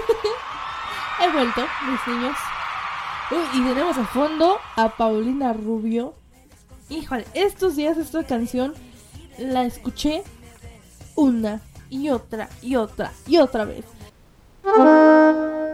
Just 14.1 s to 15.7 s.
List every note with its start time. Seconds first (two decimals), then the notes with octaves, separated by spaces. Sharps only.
14.66 G4
14.72 A4
14.77 C4
14.83 D#4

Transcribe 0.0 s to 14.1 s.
He vuelto, mis niños. Uy, y tenemos a fondo a Paulina Rubio. Híjole, estos días esta canción la escuché una y otra y otra y otra vez.